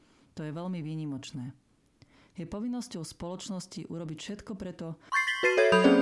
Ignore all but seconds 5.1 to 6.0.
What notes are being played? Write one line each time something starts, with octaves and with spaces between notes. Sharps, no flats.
C6 C#6 G6 A6 C7
A6 B6 F#7 G7
F#4 B4 A6 C7 D#7
A4 C#5 E5 G#6
F#3 A4 B5 D#6 G6 F7
A#3 C4 C#4 G#4 C5 D5